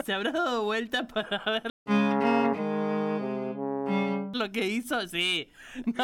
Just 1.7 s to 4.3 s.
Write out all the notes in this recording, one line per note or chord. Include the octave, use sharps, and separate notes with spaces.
C#3 G#3
A#3
D#3 G#3
C3
C#3
G3